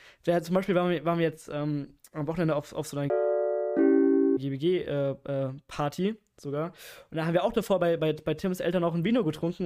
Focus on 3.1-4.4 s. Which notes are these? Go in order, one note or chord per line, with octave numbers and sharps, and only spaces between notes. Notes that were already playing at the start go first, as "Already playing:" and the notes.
Already playing: F#4 A4 D5 F5
C#4 E4 G4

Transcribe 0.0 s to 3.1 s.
der, zum Beispiel waren wir, waren wir jetzt ähm, am Wochenende auf, auf so einer